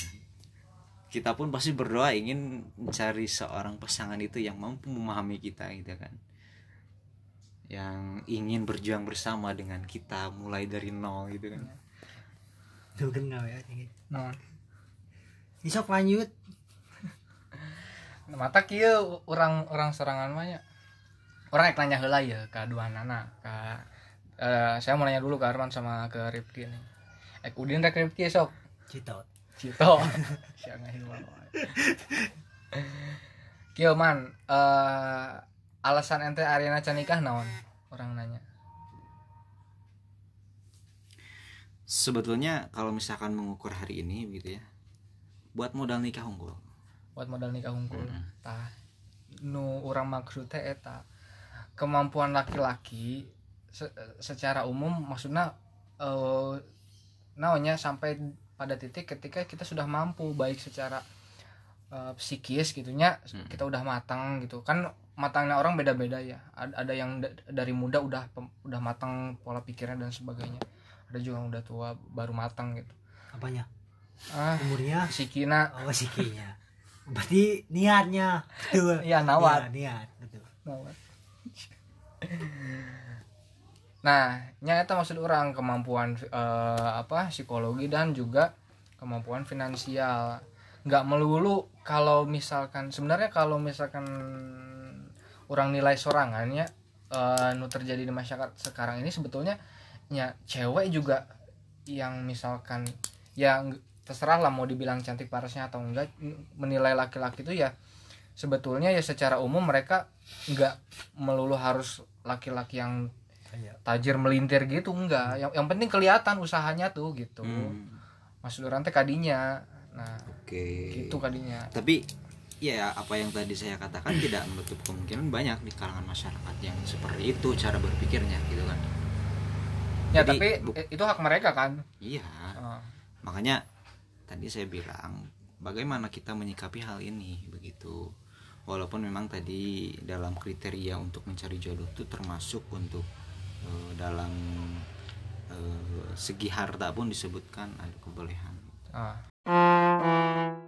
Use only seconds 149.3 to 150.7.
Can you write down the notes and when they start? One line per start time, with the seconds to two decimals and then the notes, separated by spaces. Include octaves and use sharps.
149.48 F3
150.01 E3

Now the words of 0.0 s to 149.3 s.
Kita pun pasti berdoa ingin mencari seorang pasangan itu yang mampu memahami kita gitu kan yang ingin berjuang bersama dengan kita mulai dari nol gitu kan. Tuh kenal ya? Kayak gitu. nah Ini sok lanjut mata kieu orang orang serangan mah nya. orang yang nanya heula ya ke dua nana ke eh, saya mau nanya dulu ke Arman sama ke Rifki nih Ek Udin rek Rifki sok Cito Cito siang ngahin Kieu man eh, alasan ente Ariana can nikah naon? Orang nanya. Sebetulnya kalau misalkan mengukur hari ini begitu ya buat modal nikah unggul. Buat modal nikah unggul. Tah nu orang maksudnya eta kemampuan laki-laki se- secara umum maksudnya eh naonnya sampai pada titik ketika kita sudah mampu baik secara eh, psikis gitunya Hmm. kita udah matang gitu. Kan matangnya orang beda-beda ya. Ada, ada yang da- dari muda udah udah matang pola pikirnya dan sebagainya. Ada juga yang udah tua baru matang gitu. Apanya? Ah umurnya? sikina. Oh sikinya berarti niatnya. Betul. Iya, nawat. Iya, niat betul. Nah, nyata maksud orang kemampuan eh, apa psikologi dan juga kemampuan finansial. Nggak melulu kalau misalkan sebenarnya kalau misalkan orang nilai sorangannya eh, nu terjadi di masyarakat sekarang ini sebetulnya ya cewek juga yang misalkan yang terserah lah mau dibilang cantik parasnya atau enggak menilai laki-laki itu ya sebetulnya ya secara umum mereka nggak melulu harus laki-laki yang Iya. tajir melintir gitu enggak. Yang yang penting kelihatan usahanya tuh gitu. Hmm, maksud orang teh kadinya. Nah oke. gitu kadinya. Tapi ya apa yang tadi saya katakan tidak menutup kemungkinan banyak di kalangan masyarakat yang seperti itu cara berpikirnya gitu kan. Ya Jadi, tapi itu hak mereka kan? Iya. Ah, makanya tadi saya bilang bagaimana kita menyikapi hal ini begitu. Walaupun memang tadi dalam kriteria untuk mencari jodoh itu termasuk untuk eh, dalam eh, segi harta pun disebutkan ada kebolehan. Ah.